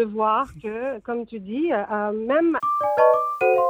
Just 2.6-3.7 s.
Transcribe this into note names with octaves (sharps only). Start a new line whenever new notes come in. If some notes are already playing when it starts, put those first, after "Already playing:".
D6
D5 G#5
B4 D5 D#5 A5 B5 C#6
D6
F#4 A4 C5 F#5 D#7
C5 F5 C6